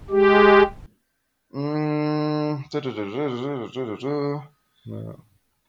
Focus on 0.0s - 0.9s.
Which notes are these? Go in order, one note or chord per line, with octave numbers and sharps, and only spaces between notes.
G#3 G4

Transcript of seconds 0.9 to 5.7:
Mm. Ja.